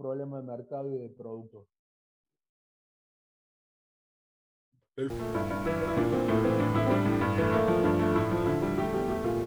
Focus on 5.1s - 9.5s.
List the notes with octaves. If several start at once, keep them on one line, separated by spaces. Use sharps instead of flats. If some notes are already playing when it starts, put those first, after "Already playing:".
Already playing: A#2
A3
G2 E4
G2
E3 E4
E3
E4
A#2 D4
A#2 C4
A2 A3
E3 C4
A2 D4
A2 E4
C4
G3 D4
A2
G2
E3 A3
A3 A#3
F3
G2 D4
A3
A2 E4
F3
D3 E4
G3
A3 G4
E2 G4
A3 G4
A#2 F4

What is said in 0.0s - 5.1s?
problema de mercado y de productos? ¿El